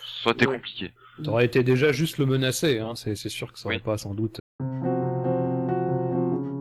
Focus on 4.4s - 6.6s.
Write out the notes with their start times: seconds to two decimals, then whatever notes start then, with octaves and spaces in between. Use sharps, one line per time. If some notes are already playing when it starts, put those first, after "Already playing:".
4.60 C3
4.81 F3 C4 F#4
5.02 C3
5.24 F3 C4 F#4
5.45 C3
5.67 F3 C4 F#4
5.88 C3
6.10 F3 C4 F#4
6.32 C#3